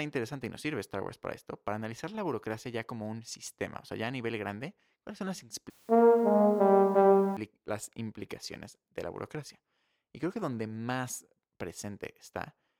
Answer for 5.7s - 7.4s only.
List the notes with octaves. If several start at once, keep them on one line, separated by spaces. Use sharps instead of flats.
A#3
G#3
G3
G3